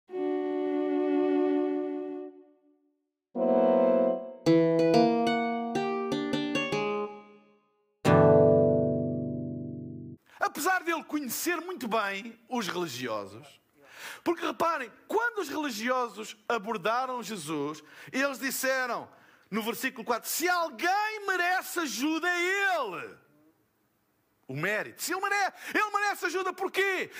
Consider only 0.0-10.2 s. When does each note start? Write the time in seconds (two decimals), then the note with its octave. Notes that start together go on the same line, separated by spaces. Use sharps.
0.12 D4 F#4
3.37 F#3 A#3 B3 E4 C5
4.46 E3
4.79 B4
4.94 A#3
5.27 F#5
5.75 G4
6.12 D4
6.33 D4
6.55 C#5
6.72 G#3
8.05 G2 B2 D3 E3 A3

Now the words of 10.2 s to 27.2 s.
Apesar dele conhecer muito bem os religiosos. Porque reparem, quando os religiosos abordaram Jesus, eles disseram, no versículo 4, se alguém merece ajuda, é ele. O mérito. Se ele merece, ele merece ajuda porquê?